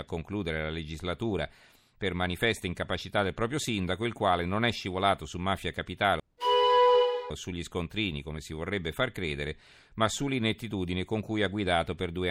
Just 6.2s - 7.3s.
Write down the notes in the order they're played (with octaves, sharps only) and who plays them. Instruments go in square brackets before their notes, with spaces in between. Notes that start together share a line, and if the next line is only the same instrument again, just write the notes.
[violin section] G#4 B4 [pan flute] B5